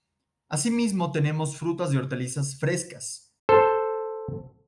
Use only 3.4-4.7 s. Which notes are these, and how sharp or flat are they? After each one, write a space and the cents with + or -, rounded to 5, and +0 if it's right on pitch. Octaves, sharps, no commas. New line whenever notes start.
A4 +0 C5 +0